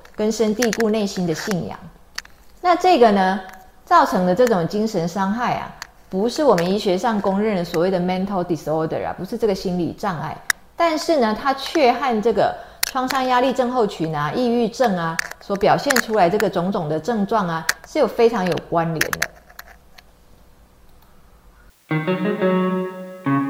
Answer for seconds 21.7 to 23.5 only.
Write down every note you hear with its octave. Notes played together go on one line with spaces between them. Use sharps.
D#3
F#3
G#3
F#3
C#3